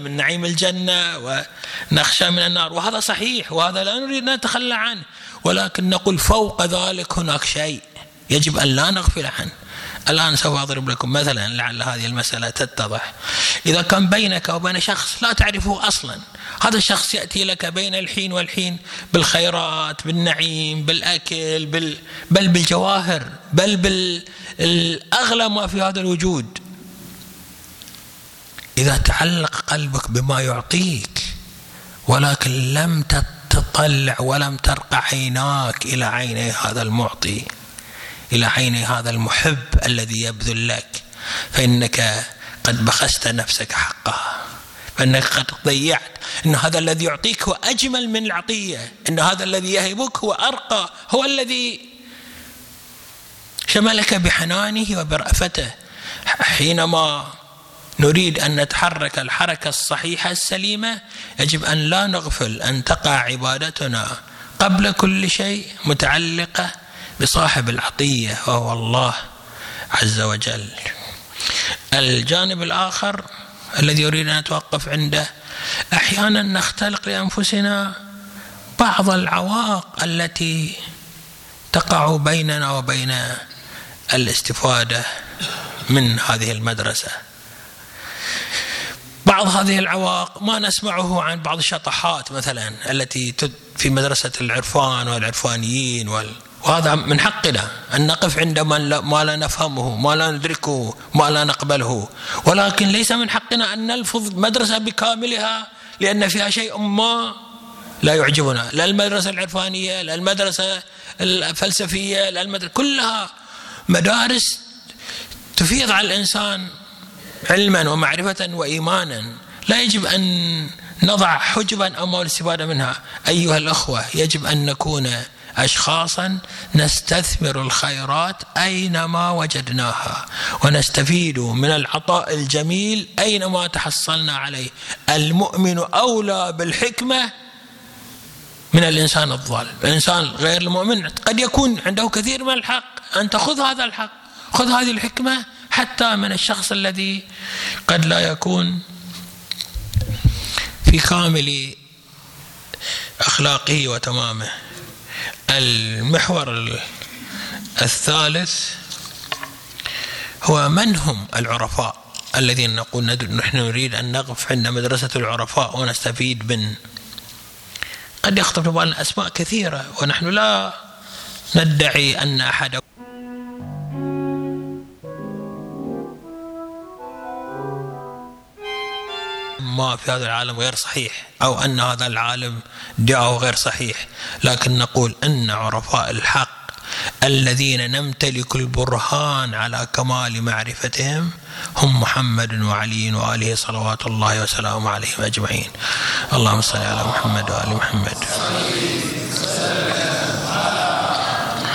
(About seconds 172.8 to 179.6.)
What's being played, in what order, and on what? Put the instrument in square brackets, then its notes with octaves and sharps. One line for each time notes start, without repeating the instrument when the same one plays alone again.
[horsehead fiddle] B3
[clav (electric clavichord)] G1
[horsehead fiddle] C#4 F#4
[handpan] D#3 B4 C#5
G#3 C4 G4
C#5
D#3 B3
G3 C#4 G4
A#3 F4 G4 C5
[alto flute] E4
[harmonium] F#4
[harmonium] C4 E4 B4 [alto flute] A5
[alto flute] F#5
[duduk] C#3 [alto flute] G4
[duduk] B3 [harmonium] E4
[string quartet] G#4 G5 C6
G4 F5 A5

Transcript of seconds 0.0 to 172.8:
من نعيم الجنة ونخشى من النار. وهذا صحيح وهذا لا نريد أن نتخلى عنه. ولكن نقول فوق ذلك هناك شيء يجب أن لا نغفل عنه. الآن سوف أضرب لكم مثلا لعل هذه المسألة تتضح. إذا كان بينك وبين شخص لا تعرفه أصلا هذا الشخص يأتي لك بين الحين والحين بالخيرات بالنعيم بالأكل بل, بل بالجواهر بل بالأغلى ما في هذا الوجود. إذا تعلق قلبك بما يعطيك ولكن لم تطلع ولم ترقى عيناك إلى عيني هذا المعطي إلى عين هذا المحب الذي يبذل لك فإنك قد بخست نفسك حقها فإنك قد ضيعت أن هذا الذي يعطيك هو أجمل من العطية أن هذا الذي يهبك هو أرقى هو الذي شملك بحنانه وبرأفته. حينما نريد أن نتحرك الحركة الصحيحة السليمة يجب أن لا نغفل أن تقع عبادتنا قبل كل شيء متعلقة بصاحب العطية وهو الله عز وجل. الجانب الآخر الذي أريد أن أتوقف عنده. أحيانا نختلق لأنفسنا بعض العوائق التي تقع بيننا وبين الاستفادة من هذه المدرسة. بعض هذه العوائق ما نسمعه عن بعض الشطحات مثلا التي في مدرسة العرفان والعرفانيين وال وهذا من حقنا أن نقف عند ما لا نفهمه ما لا ندركه ما لا نقبله. ولكن ليس من حقنا أن نلفظ مدرسة بكاملها لأن فيها شيء ما لا يعجبنا. لا المدرسة العرفانية لا المدرسة الفلسفية لا المدرسة كلها مدارس تفيض على الإنسان علما ومعرفة وإيمانا. لا يجب أن نضع حجبا أمام الاستفادة منها. أيها الأخوة يجب أن نكون أشخاصا نستثمر الخيرات أينما وجدناها ونستفيد من العطاء الجميل أينما تحصلنا عليه. المؤمن أولى بالحكمة من الإنسان الضال الإنسان غير المؤمن قد يكون عنده كثير من الحق. أنت خذ هذا الحق خذ هذه الحكمة حتى من الشخص الذي قد لا يكون في كامل أخلاقه وتمامه. المحور الثالث هو من هم العرفاء الذين نقول نحن نريد أن نقف عند مدرسة العرفاء ونستفيد من. قد يخطر في بالنا أسماء كثيرة ونحن لا ندعي أن أحدا